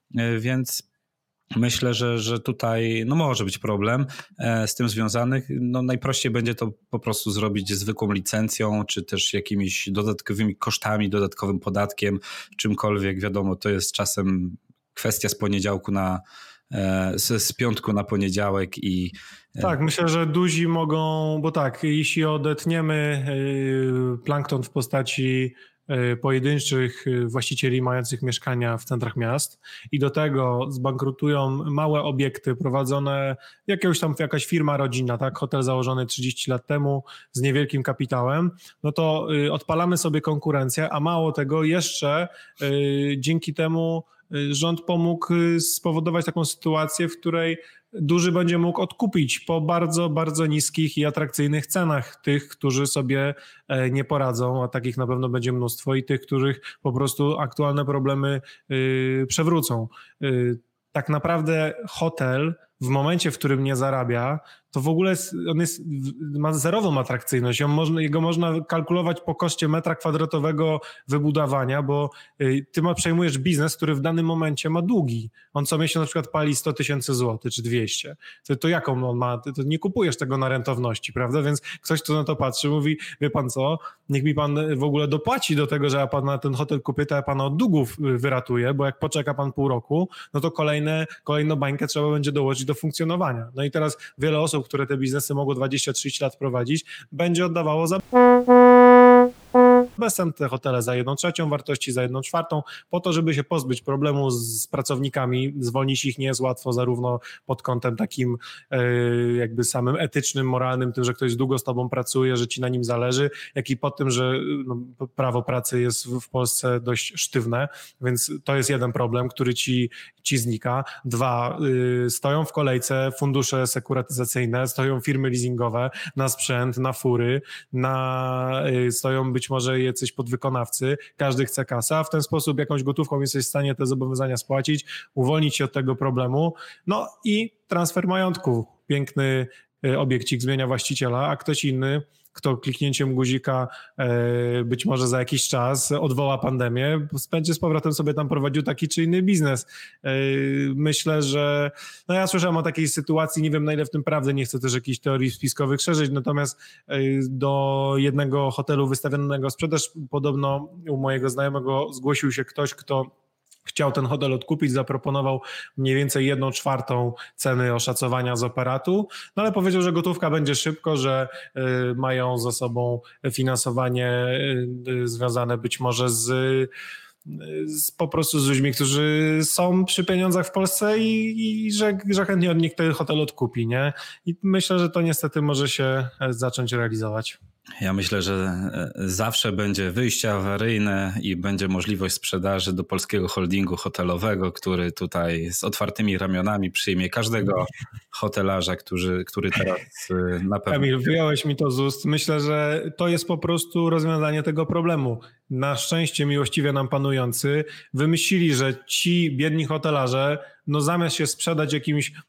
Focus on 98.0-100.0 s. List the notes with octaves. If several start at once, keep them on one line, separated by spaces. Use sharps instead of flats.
B3
B3
B3